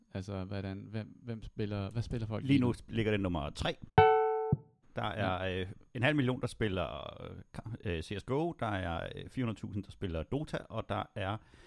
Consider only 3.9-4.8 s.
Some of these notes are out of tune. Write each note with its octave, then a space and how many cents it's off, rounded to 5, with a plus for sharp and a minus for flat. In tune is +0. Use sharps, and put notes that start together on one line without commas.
A4 +0 F#5 +25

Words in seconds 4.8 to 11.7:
Der er øh, en halv million, der spiller øh, CSGO. Der er øh, 400.000, der spiller Dota. Og der er